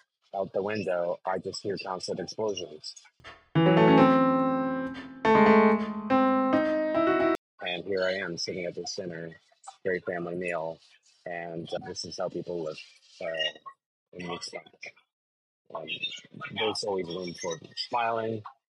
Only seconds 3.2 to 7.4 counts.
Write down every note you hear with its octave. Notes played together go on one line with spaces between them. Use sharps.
E3
F#3
A3
C#4
C4
A3
G#3
A3
C4
D#4
E4
F#4
E4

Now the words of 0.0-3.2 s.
out the window, I just hear constant explosions.